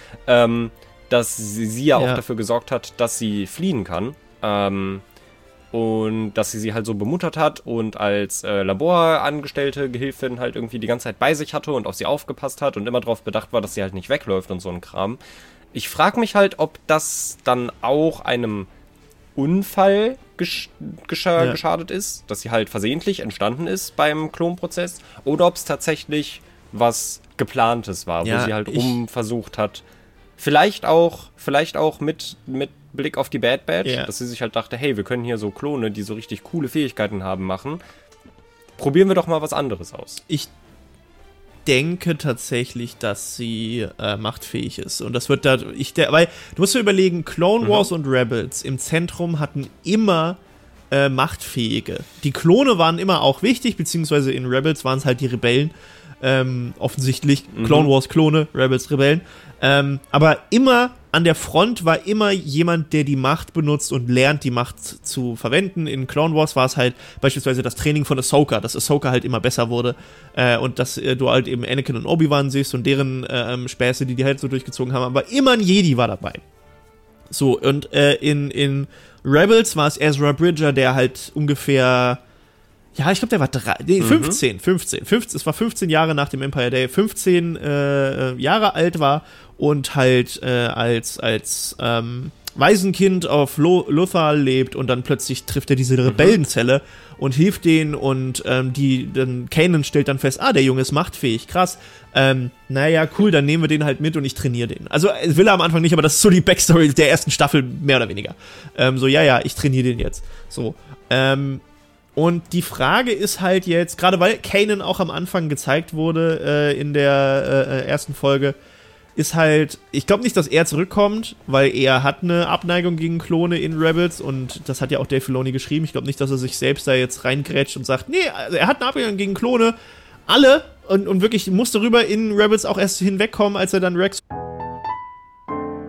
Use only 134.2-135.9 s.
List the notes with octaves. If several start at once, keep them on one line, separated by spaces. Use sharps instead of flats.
E2 B2 B3 G#5
A5
A5
B5
F2 D3 A3 C4 C6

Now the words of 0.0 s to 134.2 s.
ähm, dass sie, sie ja, ja, auch dafür gesorgt hat, dass sie fliehen kann. Ähm, und dass sie sie halt so bemuttert hat und als äh, Laborangestellte, Gehilfin halt irgendwie die ganze Zeit bei sich hatte und auf sie aufgepasst hat und immer darauf bedacht war, dass sie halt nicht wegläuft und so ein Kram. Ich frage mich halt, ob das dann auch einem Unfall gesch gesch ja. geschadet ist, dass sie halt versehentlich entstanden ist beim Klonprozess oder ob es tatsächlich was geplantes war, ja, wo sie halt um versucht hat. Vielleicht auch, vielleicht auch mit, mit Blick auf die Bad Batch, yeah. dass sie sich halt dachte, hey, wir können hier so Klone, die so richtig coole Fähigkeiten haben, machen. Probieren wir doch mal was anderes aus. Ich denke tatsächlich, dass sie äh, machtfähig ist. Und das wird da, ich, der, weil du musst dir überlegen, Clone mhm. Wars mhm. und Rebels im Zentrum hatten immer äh, Machtfähige. Die Klone waren immer auch wichtig, beziehungsweise in Rebels waren es halt die Rebellen. Ähm, offensichtlich mhm. Clone Wars Klone, Rebels Rebellen. Ähm, aber immer an der Front war immer jemand, der die Macht benutzt und lernt, die Macht zu verwenden. In Clone Wars war es halt beispielsweise das Training von Ahsoka, dass Ahsoka halt immer besser wurde äh, und dass äh, du halt eben Anakin und Obi-Wan siehst und deren äh, ähm, Späße, die die halt so durchgezogen haben. Aber immer ein Jedi war dabei. So, und äh, in, in Rebels war es Ezra Bridger, der halt ungefähr ja, ich glaube, der war drei, nee, 15, mhm. 15, 15, es war 15 Jahre nach dem Empire Day, 15 äh, äh, Jahre alt war und halt äh, als, als ähm, Waisenkind auf Lo Lothal lebt und dann plötzlich trifft er diese mhm. Rebellenzelle mhm. und hilft denen und ähm, die, dann Kanan stellt dann fest, ah, der Junge ist machtfähig, krass. Ähm, naja, cool, dann nehmen wir den halt mit und ich trainiere den. Also will er am Anfang nicht, aber das ist so die Backstory der ersten Staffel, mehr oder weniger. Ähm, so, ja, ja, ich trainiere den jetzt. So. Ähm, und die Frage ist halt jetzt, gerade weil Kanan auch am Anfang gezeigt wurde äh, in der äh, ersten Folge, ist halt, ich glaube nicht, dass er zurückkommt, weil er hat eine Abneigung gegen Klone in Rebels und das hat ja auch Dave Filoni geschrieben. Ich glaube nicht, dass er sich selbst da jetzt reingrätscht und sagt, nee, also er hat eine Abneigung gegen Klone, alle und, und wirklich musste rüber in Rebels auch erst hinwegkommen, als er dann Rex